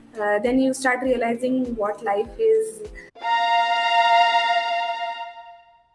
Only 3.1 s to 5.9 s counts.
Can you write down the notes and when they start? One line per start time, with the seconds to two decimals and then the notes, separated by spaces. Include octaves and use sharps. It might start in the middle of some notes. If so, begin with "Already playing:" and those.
3.22 F5 A#5